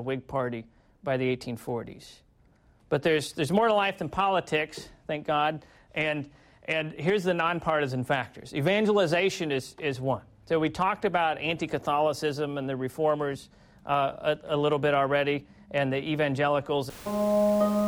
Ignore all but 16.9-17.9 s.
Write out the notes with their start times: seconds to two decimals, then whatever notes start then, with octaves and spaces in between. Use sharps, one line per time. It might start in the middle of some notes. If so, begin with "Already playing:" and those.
17.06 G#3
17.60 D#5